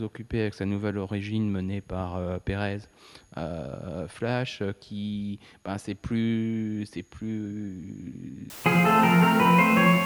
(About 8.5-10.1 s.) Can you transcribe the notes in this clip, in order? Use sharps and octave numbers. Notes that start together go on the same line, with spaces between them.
F3 G#4
A3 C4 A4
F3 A#4
A3 C4 A#4
F3 B4
A3 C4 C5
F3 C#5